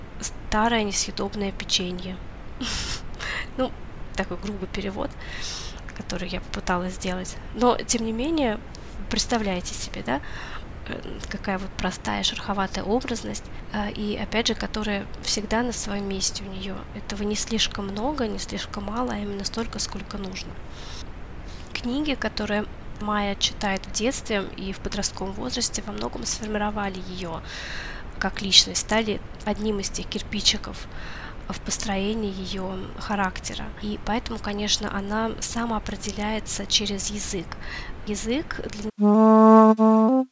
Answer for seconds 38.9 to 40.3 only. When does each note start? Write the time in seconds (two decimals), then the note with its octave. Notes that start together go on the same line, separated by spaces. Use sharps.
38.99 G#3
39.15 A3
39.78 A3
40.09 C4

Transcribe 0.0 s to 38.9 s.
старое несъедобное печенье. Ну, такой грубый перевод который я попыталась сделать. Но, тем не менее, представляете себе, да, какая вот простая шероховатая образность, э, и опять же, которая всегда на своем месте у нее. Этого не слишком много, не слишком мало, а именно столько, сколько нужно. Книги, которые Майя читает в детстве и в подростковом возрасте, во многом сформировали ее как личность, стали одним из тех кирпичиков, в построении ее характера. И поэтому, конечно, она самоопределяется через язык. Язык для